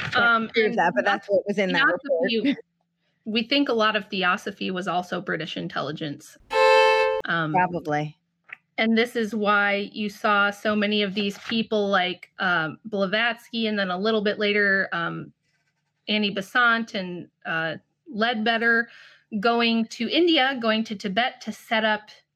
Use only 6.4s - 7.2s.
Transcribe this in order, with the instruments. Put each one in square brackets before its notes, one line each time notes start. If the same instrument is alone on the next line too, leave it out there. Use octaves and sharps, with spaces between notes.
[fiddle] A4 C5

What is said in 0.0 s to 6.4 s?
Um, prove that, but that's what was in that report. We think a lot of theosophy was also British intelligence.